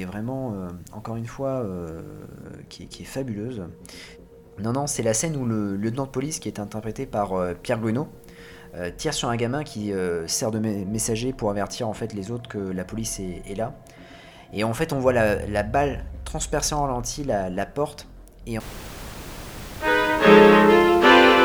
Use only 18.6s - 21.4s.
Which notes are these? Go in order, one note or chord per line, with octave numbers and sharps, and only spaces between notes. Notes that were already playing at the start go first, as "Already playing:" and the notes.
D#4 G#4 B4
F3 G#3 D#4 A4 C#5
F4 A4
C4 F4 G4 A4 B4 D5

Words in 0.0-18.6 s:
vraiment, euh, encore une fois, euh, qui, est- fabuleuse. Non, non, c'est la scène où le lieutenant de police, qui est interprété par euh, Pierre euh, tire sur un gamin qui sert de me- messager pour avertir en fait les autres que la police est, là. Et en fait, on voit la, balle transpercer en ralenti la, porte, et